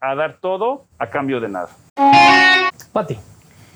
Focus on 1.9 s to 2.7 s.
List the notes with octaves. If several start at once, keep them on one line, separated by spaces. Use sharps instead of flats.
C#4
F4
F#4